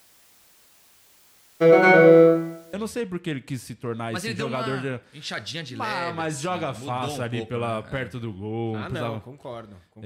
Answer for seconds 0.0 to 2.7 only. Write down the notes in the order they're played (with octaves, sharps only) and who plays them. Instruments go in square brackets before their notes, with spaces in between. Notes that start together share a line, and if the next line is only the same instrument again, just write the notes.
[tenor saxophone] E3
F#3
F#3
E3